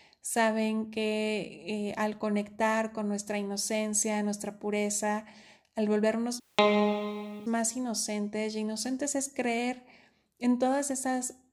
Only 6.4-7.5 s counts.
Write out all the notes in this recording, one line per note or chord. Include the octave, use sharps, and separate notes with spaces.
G#3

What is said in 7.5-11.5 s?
más inocentes, y inocentes es creer en todas esas